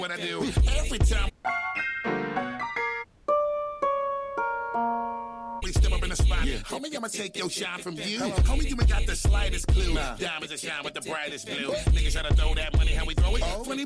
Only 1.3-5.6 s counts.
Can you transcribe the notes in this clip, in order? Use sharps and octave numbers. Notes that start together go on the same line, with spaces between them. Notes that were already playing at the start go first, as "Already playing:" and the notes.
F5 F#5 A5 C#6 F6 C7
G6 A#6 C7 D#7 E7
D3 F3 G3 A3 A#3
B2 C#5 F#5
A#5 D6 B6
A#4 G#6 C7
D5
C#5
A#4
A#3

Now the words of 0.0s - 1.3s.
what I do. Every time